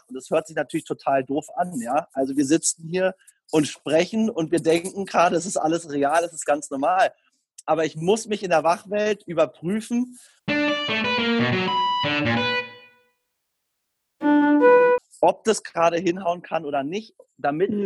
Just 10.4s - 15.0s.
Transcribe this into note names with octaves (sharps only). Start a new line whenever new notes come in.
D4
D5
A3
B4
A#3
B2
F#3
B5
D3
A#2
B4
D4
B4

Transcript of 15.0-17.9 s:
ob das gerade hinhauen kann oder nicht, damit mhm.